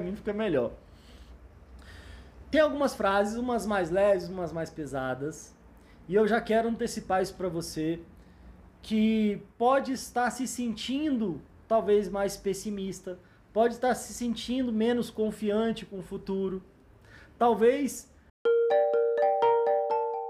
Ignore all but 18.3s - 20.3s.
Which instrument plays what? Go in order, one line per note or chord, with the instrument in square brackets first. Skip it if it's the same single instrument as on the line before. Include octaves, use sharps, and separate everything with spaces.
[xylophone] A#4
D5 G5
A#4
D5 G5
A#4 A#5
D5 G5
A#4 A5
G5